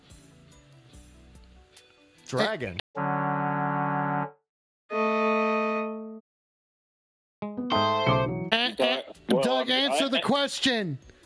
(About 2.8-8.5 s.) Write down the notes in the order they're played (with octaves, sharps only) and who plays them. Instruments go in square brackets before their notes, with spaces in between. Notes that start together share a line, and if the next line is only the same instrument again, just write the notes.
[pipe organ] D3 F#3 C#4
[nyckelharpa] A3 D#5
[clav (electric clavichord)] G#3
[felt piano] B3
[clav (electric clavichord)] G#2 D#4 [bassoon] A3 [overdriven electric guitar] C5 [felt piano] G5 D#6
[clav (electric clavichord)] B1 C#3 [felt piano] C6 D6 C#7
[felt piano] E3 F#3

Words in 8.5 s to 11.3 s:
Eh, eh, Well, Doug, I- answer I- the question.